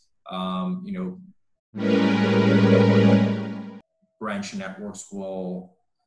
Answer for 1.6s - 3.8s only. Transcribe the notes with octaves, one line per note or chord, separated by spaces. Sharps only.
A2 G3 G#3 C#4 A#4 B4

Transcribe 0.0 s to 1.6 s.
um, you know,